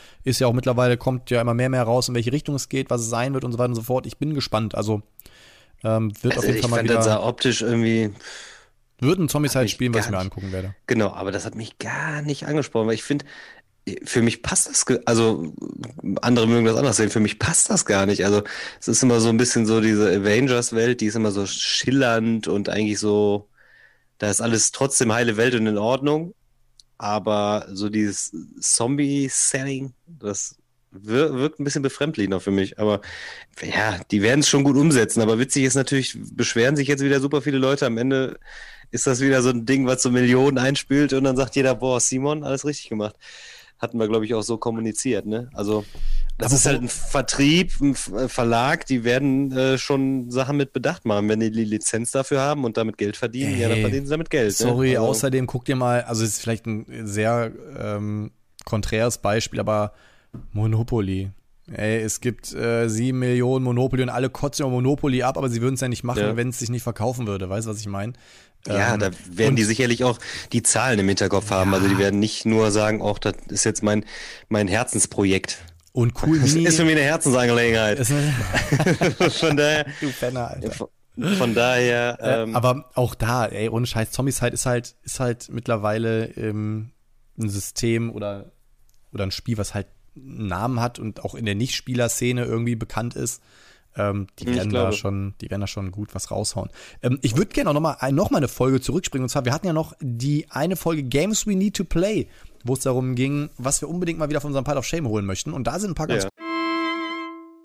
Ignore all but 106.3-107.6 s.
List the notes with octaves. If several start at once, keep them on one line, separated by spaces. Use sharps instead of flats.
E4 C6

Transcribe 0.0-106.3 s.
Ist ja auch mittlerweile, kommt ja immer mehr, mehr raus, in welche Richtung es geht, was es sein wird und so weiter und so fort. Ich bin gespannt. Also ähm, wird auf Also jeden ich Fall mal fand, das wieder. sah optisch irgendwie, Wird ein Zombicide mich spielen, was ich mir nicht- angucken werde. genau, aber das hat mich gar nicht angesprochen, weil ich finde, für mich passt das, also andere mögen das anders sehen, für mich passt das gar nicht. Also es ist immer so ein bisschen so diese Avengers-Welt, die ist immer so schillernd und eigentlich so, da ist alles trotzdem heile Welt und in Ordnung. Aber so dieses Zombie-Setting, das wirkt ein bisschen befremdlich noch für mich. Aber ja, die werden es schon gut umsetzen. Aber witzig ist natürlich, beschweren sich jetzt wieder super viele Leute. Am Ende ist das wieder so ein Ding, was so Millionen einspielt und dann sagt jeder, boah, Simon, alles richtig gemacht. Hatten wir, glaube ich, auch so kommuniziert, ne? Also, das Aber ist halt ein Vertrieb, ein äh, Verlag, die werden äh, schon Sachen mit Bedacht machen. Wenn die die Lizenz dafür haben und damit Geld verdienen, ja, dann verdienen sie damit Geld. Sorry, ne? Also, außerdem guck dir mal, also es ist vielleicht ein sehr ähm, konträres Beispiel, aber Monopoly. Ey, es gibt äh, sieben Millionen Monopoly und alle kotzen über Monopoly ab, aber sie würden es ja nicht machen, Ja. wenn es sich nicht verkaufen würde. Weißt du, was ich meine? Ja, Ähm, da werden und- die sicherlich auch die Zahlen im Hinterkopf haben. Also die werden nicht nur sagen, auch das ist jetzt mein, mein Herzensprojekt. Und cool Das ist für mich eine Herzensangelegenheit. Von daher, du Penner, Alter. von, von daher, Äh, ähm, aber auch da, ey, ohne Scheiß, Zombieside ist halt, ist halt mittlerweile ähm, ein System oder, oder ein Spiel, was halt Namen hat und auch in der Nicht-Spieler-Szene irgendwie bekannt ist. Ähm, die, Ich werden da schon, die werden da schon gut was raushauen. Ähm, ich würde gerne auch noch mal, ein, noch mal eine Folge zurückspringen. Und zwar, wir hatten ja noch die eine Folge Games We Need to Play, wo es darum ging, was wir unbedingt mal wieder von unserem Pile of Shame holen möchten. Und da sind ein paar ganz Ja.